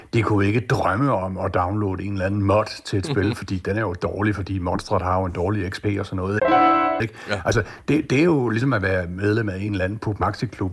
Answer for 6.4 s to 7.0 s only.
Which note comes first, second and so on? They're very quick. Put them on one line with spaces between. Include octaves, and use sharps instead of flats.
C5 E5 E4 F#5 D4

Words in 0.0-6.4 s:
de kunne ikke drømme om at downloade en eller anden mod til et spil, mm-hmm. fordi den er jo dårlig, fordi Monstret har jo en dårlig XP og sådan noget,